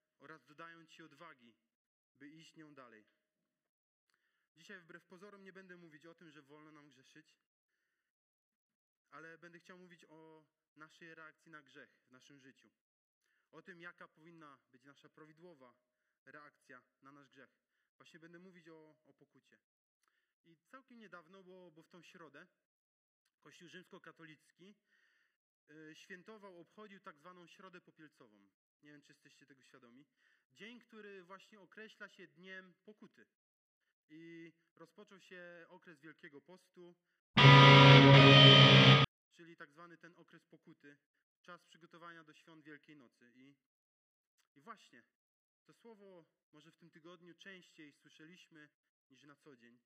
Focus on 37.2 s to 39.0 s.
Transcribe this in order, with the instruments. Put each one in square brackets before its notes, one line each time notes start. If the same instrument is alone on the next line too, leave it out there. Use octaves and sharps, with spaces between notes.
[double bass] C#3 [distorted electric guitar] G3 B3
[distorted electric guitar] C2 D#5